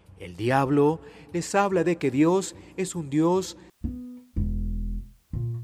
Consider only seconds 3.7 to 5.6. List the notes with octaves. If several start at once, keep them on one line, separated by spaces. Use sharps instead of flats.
B3
E1
A#2